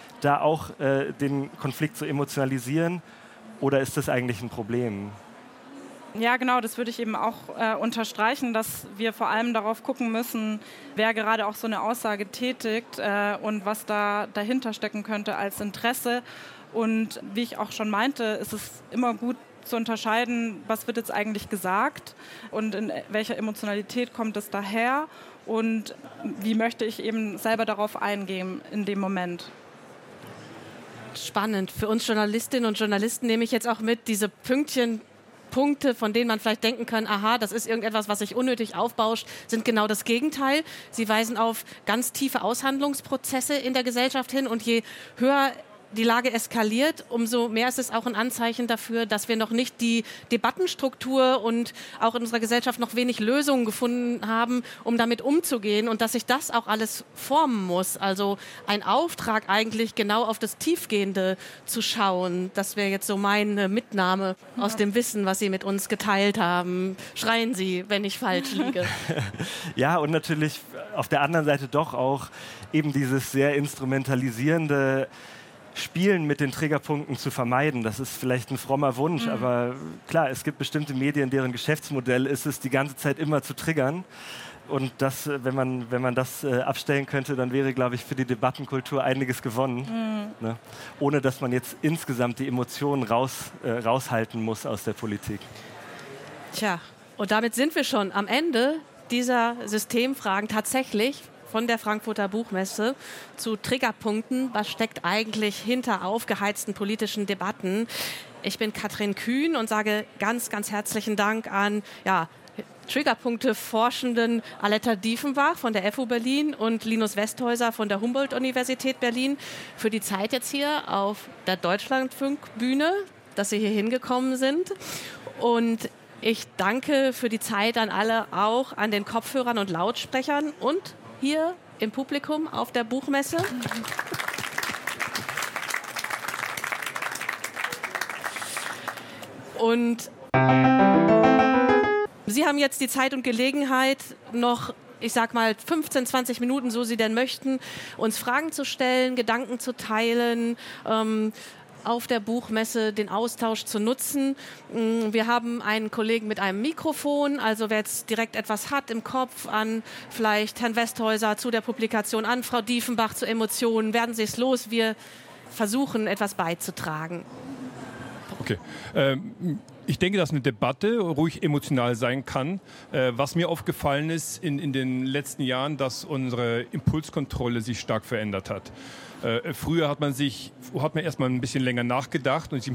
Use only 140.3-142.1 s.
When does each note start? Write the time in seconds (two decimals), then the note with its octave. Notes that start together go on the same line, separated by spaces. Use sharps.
140.34 C3
140.49 C4
140.64 C4
140.79 G3
140.94 E3
141.08 A3
141.23 C4
141.39 C4
141.53 B3
141.69 G#4
141.83 G#4